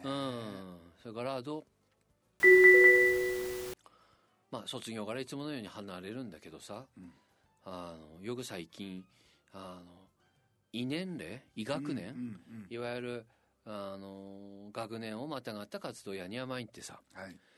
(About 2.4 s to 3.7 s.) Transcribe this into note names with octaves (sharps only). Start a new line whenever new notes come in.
F#4 B6
B6
B4
B6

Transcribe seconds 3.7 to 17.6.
まあ卒業からいつものように離れるんだけどさ、ん。あのよく最近あの異年齢異学年、うんうんいわゆるあの学年をまたがった活動やにはまいってさはい